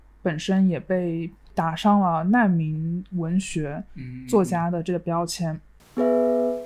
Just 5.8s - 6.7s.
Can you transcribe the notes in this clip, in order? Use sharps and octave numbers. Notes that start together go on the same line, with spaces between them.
B3 G#4 B4 E5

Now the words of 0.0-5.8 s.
本身也被打上了难民文学作家的这个标签，